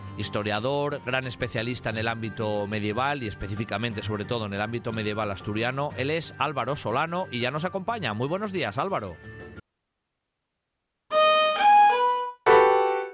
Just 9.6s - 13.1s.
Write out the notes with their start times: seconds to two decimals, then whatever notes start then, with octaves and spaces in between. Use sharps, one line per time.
11.12 D#5
11.58 G#5
11.91 B4
12.46 F#4 G4 A4 B4 G5 B5